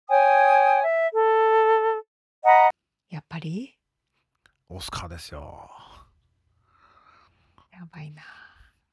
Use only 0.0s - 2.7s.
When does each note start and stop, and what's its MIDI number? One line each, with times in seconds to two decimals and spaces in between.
0.09 0.83 73
0.09 0.83 79
0.09 0.83 80
0.09 0.83 87
0.83 1.08 76
1.13 1.97 69
2.44 2.67 75
2.44 2.67 78
2.44 2.67 82
2.44 2.67 83